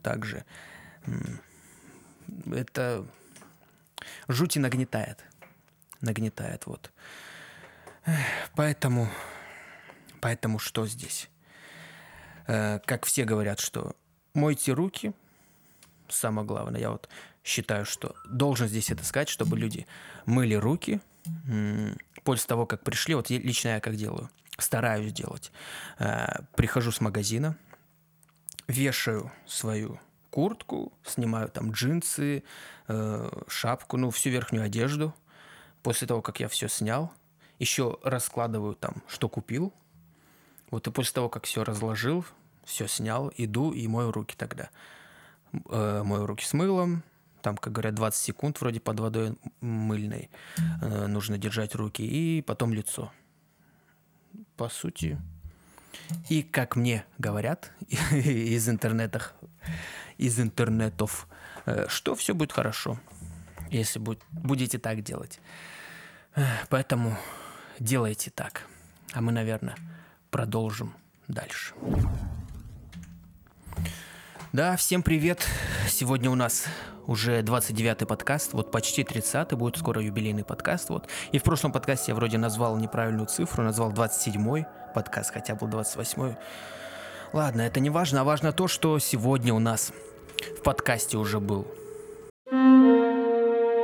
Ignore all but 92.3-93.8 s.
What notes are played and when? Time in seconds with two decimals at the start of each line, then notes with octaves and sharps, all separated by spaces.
92.49 C4
92.83 A#3
93.19 A#3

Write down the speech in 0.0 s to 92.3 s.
также, это жути нагнетает. Нагнетает, вот. Поэтому, поэтому что здесь? Э, как все говорят, что мойте руки, самое главное. Я вот считаю, что должен здесь это сказать, чтобы люди мыли руки после того, как пришли. Вот лично я как делаю, стараюсь делать. Э, прихожу с магазина, вешаю свою куртку, снимаю там джинсы, э, шапку, ну, всю верхнюю одежду. После того, как я все снял, еще раскладываю там, что купил. Вот и после того, как все разложил, все снял, иду и мою руки тогда. Э, мою руки с мылом, там, как говорят, 20 секунд вроде под водой мыльной э, нужно держать руки, и потом лицо. По сути. И как мне говорят из интернетах, из интернетов, э, что все будет хорошо, если будете так делать. Поэтому делайте так. А мы, наверное, продолжим дальше. Да, всем привет. Сегодня у нас уже 29-й подкаст, вот почти 30-й, будет скоро юбилейный подкаст. Вот. И в прошлом подкасте я вроде назвал неправильную цифру, назвал 27-й подкаст, хотя был 28-й. Ладно, это не важно, а важно то, что сегодня у нас в подкасте уже был.